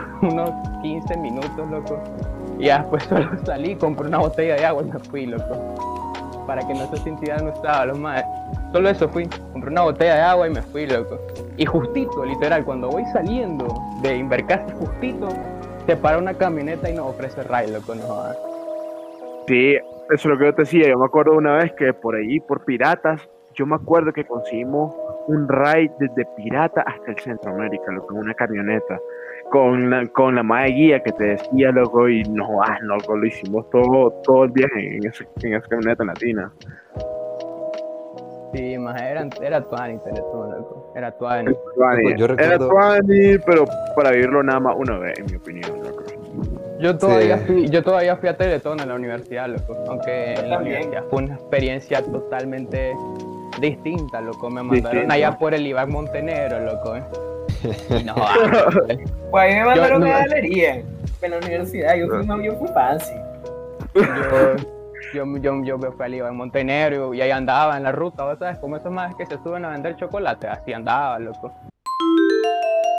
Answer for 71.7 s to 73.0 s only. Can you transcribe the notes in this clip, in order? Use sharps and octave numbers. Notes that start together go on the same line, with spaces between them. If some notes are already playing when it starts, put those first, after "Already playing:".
C6
E4
G4
A4
F5
E5
F5